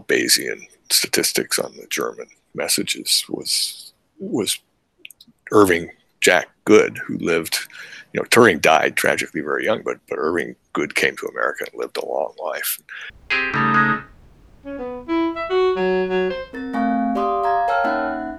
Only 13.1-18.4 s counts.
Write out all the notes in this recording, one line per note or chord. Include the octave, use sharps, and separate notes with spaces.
C4 G4 G#4
C#3 G3 A3 D#4
G#3
C#4
B3
E4
E5
F#4
F#3
F#3
C5
C4 A#4 A6
A3 C4 F5 G#5 C#6
G4 D5 F5 C6 D6 D#6
F5 A#5 G#6
A#4 C#5 G5 A5 E6 F6
A#3 C#4 D#4 E5 F#5 F#6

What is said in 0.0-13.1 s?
Bayesian statistics on the German messages was was Irving Jack Good, who lived, you know, Turing died tragically very young, but but Irving Good came to America and lived a long life.